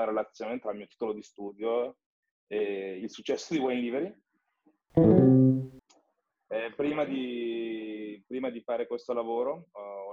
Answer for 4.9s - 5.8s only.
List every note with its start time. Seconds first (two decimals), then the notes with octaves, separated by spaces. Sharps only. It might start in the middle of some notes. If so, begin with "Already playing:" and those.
4.97 E3
5.04 A2
5.11 F#3
5.18 C3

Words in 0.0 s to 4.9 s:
relazione tra il mio titolo di studio e il successo di Wayne Livery.